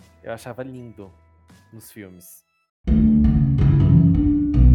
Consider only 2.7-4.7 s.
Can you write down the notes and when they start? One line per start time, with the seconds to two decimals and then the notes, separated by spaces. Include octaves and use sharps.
2.87 D2
3.24 C#3
3.58 C#3 E4
3.80 F#2 E3
4.14 D4
4.54 B1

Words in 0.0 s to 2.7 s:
Eu achava lindo nos filmes.